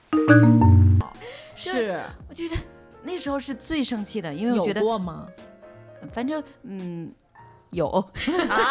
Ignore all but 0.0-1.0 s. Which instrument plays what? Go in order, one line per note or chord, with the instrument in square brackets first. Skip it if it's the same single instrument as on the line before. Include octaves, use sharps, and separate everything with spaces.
[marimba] D#4 A#4
A#2 D4 D#4 D5 F#6 G#6
A#3
F#2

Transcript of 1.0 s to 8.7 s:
哦是我觉得那时候是最生气的，因为我有觉得过吗？反正嗯有啊，